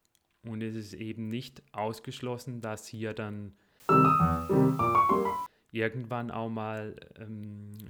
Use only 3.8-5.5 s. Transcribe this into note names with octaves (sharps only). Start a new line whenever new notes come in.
C3 D#3 G3 E6
D#6
E2
C3 D#3 G3
A#2 D6
C#6
G3 A#3 C6
B5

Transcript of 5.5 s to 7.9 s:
irgendwann auch mal ähm,